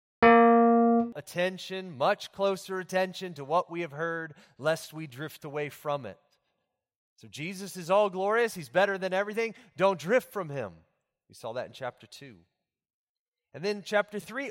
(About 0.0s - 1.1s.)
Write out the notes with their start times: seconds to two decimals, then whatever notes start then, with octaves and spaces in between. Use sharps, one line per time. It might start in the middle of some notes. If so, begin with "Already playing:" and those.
0.23 A#3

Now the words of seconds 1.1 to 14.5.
attention, much closer attention to what we have heard, lest we drift away from it. So Jesus is all glorious, he's better than everything. Don't drift from him. We saw that in chapter 2. And then chapter 3